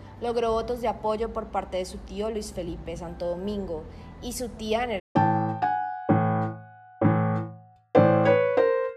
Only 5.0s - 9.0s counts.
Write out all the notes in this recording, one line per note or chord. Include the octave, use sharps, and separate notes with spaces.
A2 E3 G5 A5
F#5 G#5
A2 E3
A2 E3
A2 E3 C5 D5
B4 C#5
A#4 C5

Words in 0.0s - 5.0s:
logró votos de apoyo por parte de su tío Luis Felipe Santo Domingo y su tía